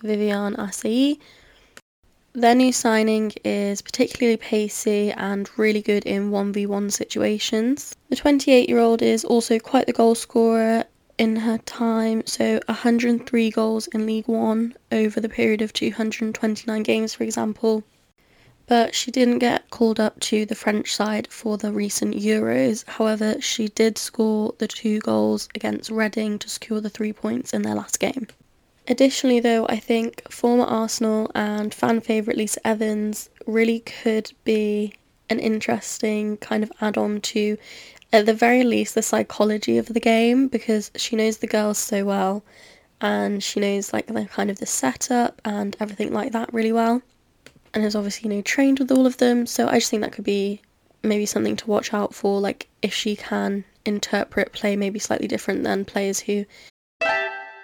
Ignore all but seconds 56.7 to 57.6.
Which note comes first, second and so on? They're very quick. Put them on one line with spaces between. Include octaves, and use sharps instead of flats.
E5 G4 A5